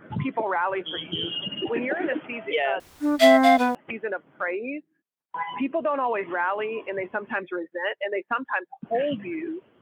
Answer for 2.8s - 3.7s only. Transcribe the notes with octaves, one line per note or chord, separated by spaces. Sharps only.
D4
C4 E5
F5
B3 B4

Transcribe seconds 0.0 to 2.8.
people rally for you. When you're in a season Yeah.